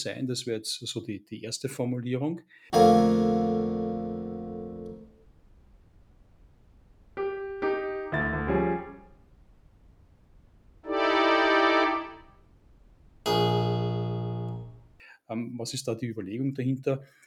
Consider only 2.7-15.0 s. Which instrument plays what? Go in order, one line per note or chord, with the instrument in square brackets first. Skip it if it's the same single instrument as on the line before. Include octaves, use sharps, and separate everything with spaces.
[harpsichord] F2 D3 A3 A#3 F5 G#5
[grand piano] G4
D#4 G4
D2 E4 A6
D2
F3 G3 C#4 G#4
[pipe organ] D#4 E4 G4 A4 D5
[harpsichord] A#1 G#4